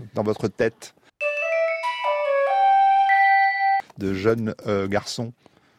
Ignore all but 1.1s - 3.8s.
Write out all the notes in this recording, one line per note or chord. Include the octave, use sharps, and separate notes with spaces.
D5 E7
E5 E7
D7
C#7
B5
D5
C#5
G5
B6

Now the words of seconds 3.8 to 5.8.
de jeune euh, garçon?